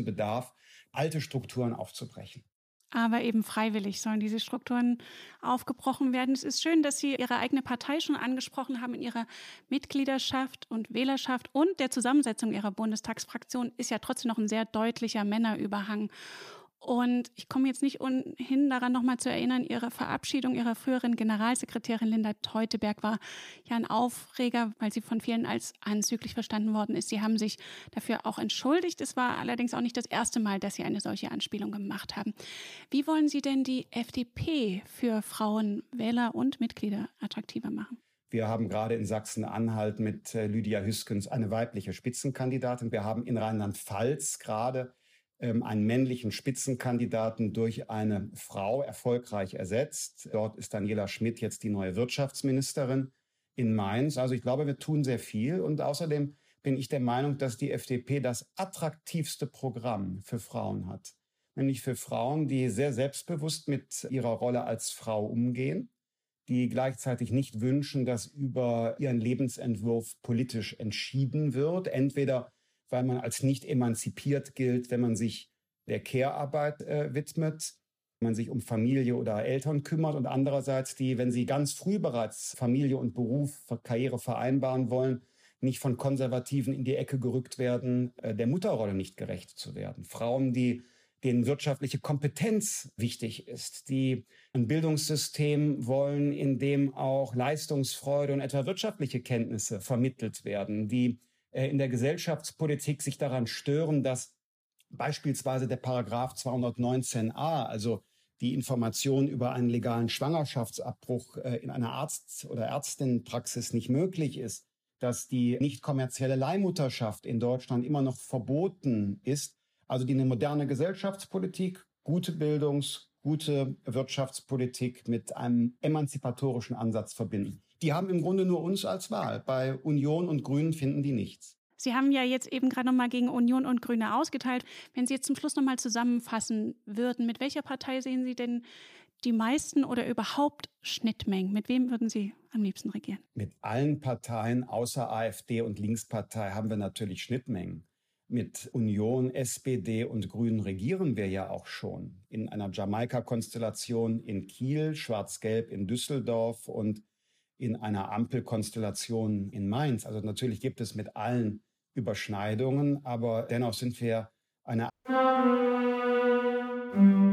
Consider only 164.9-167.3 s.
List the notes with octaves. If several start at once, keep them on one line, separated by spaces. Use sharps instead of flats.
C4
B3
G3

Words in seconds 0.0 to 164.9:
Bedarf, alte Strukturen aufzubrechen aber eben freiwillig sollen diese Strukturen aufgebrochen werden. Es ist schön, dass Sie Ihre eigene Partei schon angesprochen haben in Ihrer Mitgliederschaft und Wählerschaft und der Zusammensetzung Ihrer Bundestagsfraktion ist ja trotzdem noch ein sehr deutlicher Männerüberhang. Und ich komme jetzt nicht hin, daran nochmal zu erinnern, Ihre Verabschiedung Ihrer früheren Generalsekretärin Linda Teuteberg war ja ein Aufreger, weil sie von vielen als anzüglich verstanden worden ist. Sie haben sich dafür auch entschuldigt. Es war allerdings auch nicht das erste Mal, dass Sie eine solche Anspielung gemacht haben. Wie wollen Sie denn die FDP für Frauen, Wähler und Mitglieder attraktiver machen? Wir haben gerade in Sachsen-Anhalt mit äh, Lydia Hüskens eine weibliche Spitzenkandidatin. Wir haben in Rheinland-Pfalz gerade einen männlichen Spitzenkandidaten durch eine Frau erfolgreich ersetzt. Dort ist Daniela Schmidt jetzt die neue Wirtschaftsministerin in Mainz. Also ich glaube, wir tun sehr viel. Und außerdem bin ich der Meinung, dass die FDP das attraktivste Programm für Frauen hat. Nämlich für Frauen, die sehr selbstbewusst mit ihrer Rolle als Frau umgehen, die gleichzeitig nicht wünschen, dass über ihren Lebensentwurf politisch entschieden wird. Entweder weil man als nicht emanzipiert gilt, wenn man sich der Care-Arbeit äh, widmet, man sich um Familie oder Eltern kümmert und andererseits die, wenn sie ganz früh bereits Familie und Beruf, Karriere vereinbaren wollen, nicht von Konservativen in die Ecke gerückt werden, äh, der Mutterrolle nicht gerecht zu werden. Frauen, die denen wirtschaftliche Kompetenz wichtig ist, die ein Bildungssystem wollen, in dem auch Leistungsfreude und etwa wirtschaftliche Kenntnisse vermittelt werden, die in der Gesellschaftspolitik sich daran stören, dass beispielsweise der Paragraph 219a, also die Information über einen legalen Schwangerschaftsabbruch äh, in einer Arzt- oder Ärztinnenpraxis nicht möglich ist, dass die nicht kommerzielle Leihmutterschaft in Deutschland immer noch verboten ist, also die eine moderne Gesellschaftspolitik, gute Bildungs-, gute Wirtschaftspolitik mit einem emanzipatorischen Ansatz verbinden. Die haben im Grunde nur uns als Wahl. Bei Union und Grünen finden die nichts. Sie haben ja jetzt eben gerade noch mal gegen Union und Grüne ausgeteilt. Wenn Sie jetzt zum Schluss noch mal zusammenfassen würden, mit welcher Partei sehen Sie denn die meisten oder überhaupt Schnittmengen? Mit wem würden Sie am liebsten regieren? Mit allen Parteien außer AfD und Linkspartei haben wir natürlich Schnittmengen. Mit Union, SPD und Grünen regieren wir ja auch schon in einer Jamaika-Konstellation in Kiel, Schwarz-Gelb in Düsseldorf und in einer Ampelkonstellation in Mainz. Also natürlich gibt es mit allen Überschneidungen, aber dennoch sind wir eine